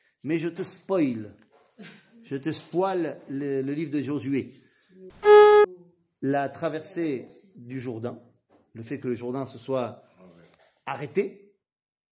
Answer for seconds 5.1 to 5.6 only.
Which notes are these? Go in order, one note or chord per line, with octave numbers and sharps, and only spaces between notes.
G#4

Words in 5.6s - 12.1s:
La traversée du Jourdain, le fait que le Jourdain se soit arrêté.